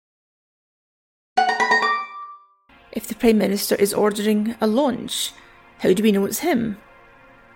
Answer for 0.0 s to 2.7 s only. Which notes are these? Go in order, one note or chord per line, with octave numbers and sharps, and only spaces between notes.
F#5
A#5
B5
A#5
D6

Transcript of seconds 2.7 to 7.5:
if the Prime Minister is ordering a launch. How do we know it's him?